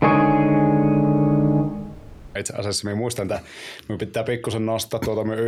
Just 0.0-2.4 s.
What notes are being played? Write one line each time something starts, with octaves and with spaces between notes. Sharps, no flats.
D3 D#3 G#3 G#4 C#5